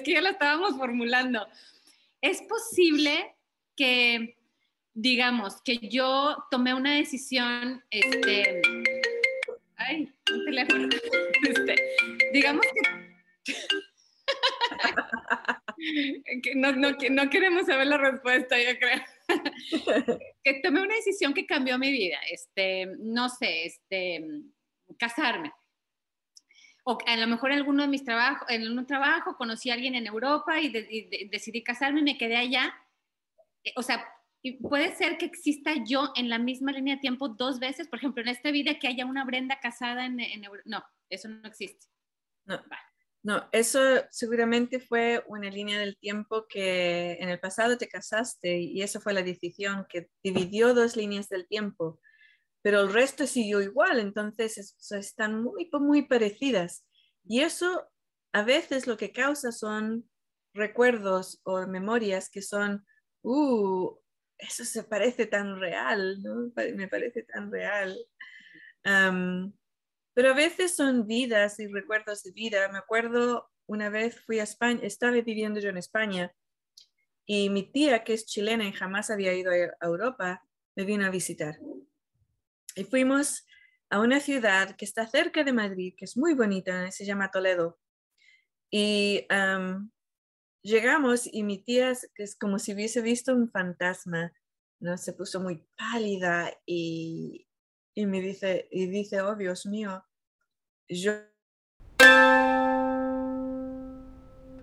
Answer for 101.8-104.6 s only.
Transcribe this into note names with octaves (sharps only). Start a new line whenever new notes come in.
C4 A5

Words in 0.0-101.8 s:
que ya la estábamos formulando. ¿Es posible que, digamos, que yo tomé una decisión, este, Ay, un teléfono. Este, digamos que... no, no, no, queremos saber la respuesta, yo creo. que tomé una decisión que cambió mi vida. Este, no sé, este, casarme. O a lo mejor en alguno de mis trabajos, en un trabajo conocí a alguien en Europa y, y decidí casarme y me quedé allá. O sea, puede ser que exista yo en la misma línea de tiempo dos veces, por ejemplo, en esta vida que haya una Brenda casada en, en no, eso no existe. No, no, eso seguramente fue una línea del tiempo que en el pasado te casaste y eso fue la decisión que dividió dos líneas del tiempo, pero el resto siguió igual, entonces están muy, muy parecidas. Y eso a veces lo que causa son recuerdos o memorias que son, uh, eso se parece tan real, ¿no? Me parece tan real. pero a veces son vidas y recuerdos de vida. Me acuerdo una vez fui a España, estaba viviendo yo en España y mi tía, que es chilena y jamás había ido a Europa, me vino a visitar. Y fuimos a una ciudad que está cerca de Madrid, que es muy bonita, se llama Toledo. Y llegamos y mi tía es como si hubiese visto un fantasma, ¿no? Se puso muy pálida y, y me dice, y dice, oh Dios mío, yo